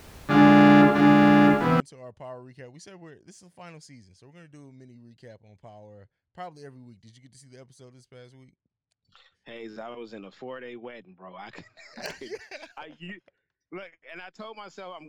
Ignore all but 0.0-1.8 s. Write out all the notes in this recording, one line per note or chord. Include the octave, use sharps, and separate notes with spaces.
D3 G#3 D4 F4
D3 G#3 D4 F4
C3 E3 B3